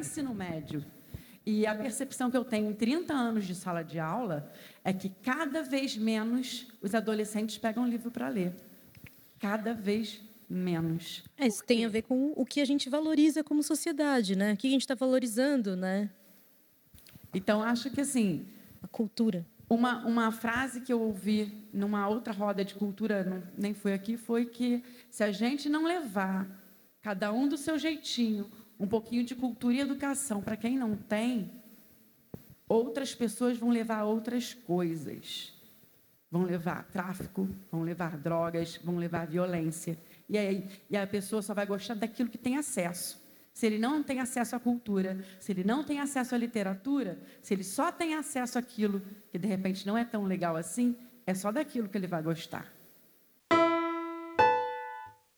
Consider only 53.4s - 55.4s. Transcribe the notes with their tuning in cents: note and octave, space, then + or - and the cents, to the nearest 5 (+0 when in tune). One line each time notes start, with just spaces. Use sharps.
E4 +20 E5 +0
B4 +5 A5 -15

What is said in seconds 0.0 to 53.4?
ensino médio. E a percepção que eu tenho em 30 anos de sala de aula é que cada vez menos os adolescentes pegam livro para ler. Cada vez menos. É, isso tem a ver com o que a gente valoriza como sociedade, né? O que a gente está valorizando, né? Então, acho que assim. A cultura. Uma, uma frase que eu ouvi numa outra roda de cultura, não, nem foi aqui, foi que se a gente não levar cada um do seu jeitinho, um pouquinho de cultura e educação para quem não tem, outras pessoas vão levar outras coisas. Vão levar tráfico, vão levar drogas, vão levar violência. E aí e a pessoa só vai gostar daquilo que tem acesso. Se ele não tem acesso à cultura, se ele não tem acesso à literatura, se ele só tem acesso àquilo que de repente não é tão legal assim, é só daquilo que ele vai gostar.